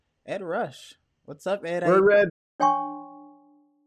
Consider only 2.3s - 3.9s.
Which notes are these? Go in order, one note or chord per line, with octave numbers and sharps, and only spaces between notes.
D4 C#5 G5 G#5 C6 C#6